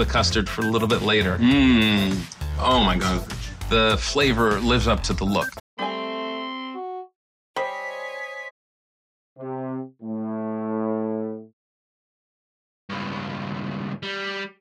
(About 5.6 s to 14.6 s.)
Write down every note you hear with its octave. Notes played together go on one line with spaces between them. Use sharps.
G3 A3 C4 G#5 C6
F#4
G3 C5 C#5 D#5 G#5 B6
C3
A2
C#2 G2
G3